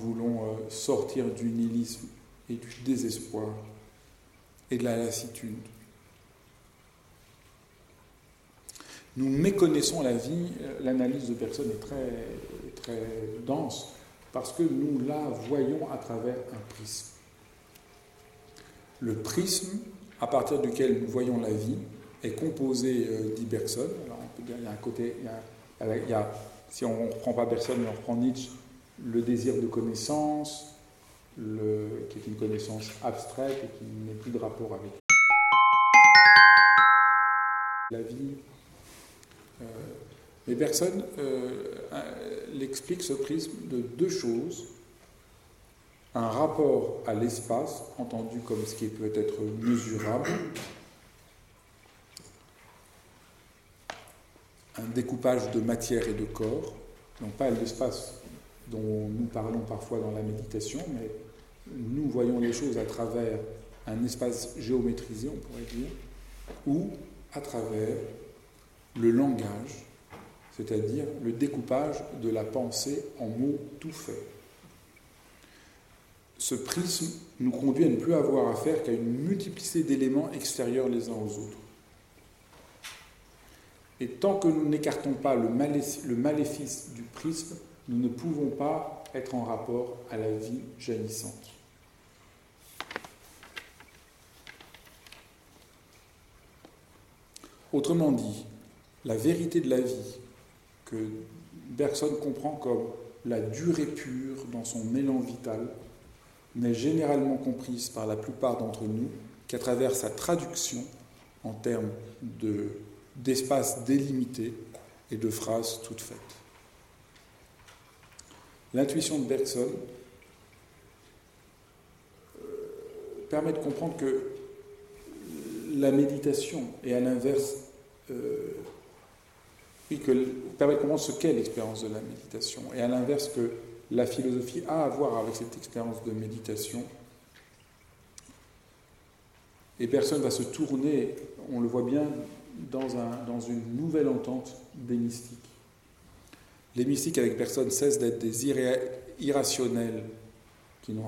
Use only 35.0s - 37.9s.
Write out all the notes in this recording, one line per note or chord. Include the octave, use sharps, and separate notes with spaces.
E6 C#7
G#5
C6
C6
G#5 C7
C7
F#6 A#6
G#6
C6 G6
G6
E6